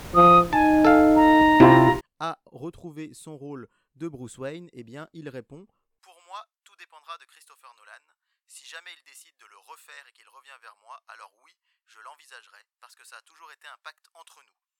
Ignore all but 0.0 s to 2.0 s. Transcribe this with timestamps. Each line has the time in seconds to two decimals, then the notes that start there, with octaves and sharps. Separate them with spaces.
0.15 F3 D#6
0.53 D#4 G#5 A5
0.85 A4 F5
1.16 A#5
1.60 C3 E4 F4 G4